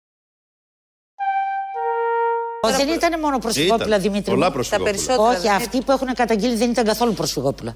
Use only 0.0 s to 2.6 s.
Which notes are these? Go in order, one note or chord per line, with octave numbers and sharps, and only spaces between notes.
G5
A#4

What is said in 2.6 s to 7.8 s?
Όχι, δεν ήταν μόνο προσφυγόπουλα, Ήταν; Δημήτρη. Πολλά μου. προσφυγόπουλα. Τα Τα περισσότερα Όχι, αυτοί που έχουν καταγγείλει δεν ήταν καθόλου προσφυγόπουλα.